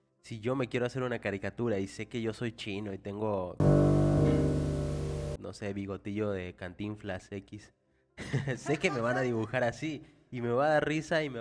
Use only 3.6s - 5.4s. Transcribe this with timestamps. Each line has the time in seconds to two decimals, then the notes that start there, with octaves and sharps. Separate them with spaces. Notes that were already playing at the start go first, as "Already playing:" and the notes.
Already playing: G1 G2 D3
4.14 D#2 D3 G3 C4 D#4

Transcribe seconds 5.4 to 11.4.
no sé, bigotillo de cantinflas X, sé que me van a dibujar así y me va a dar risa y me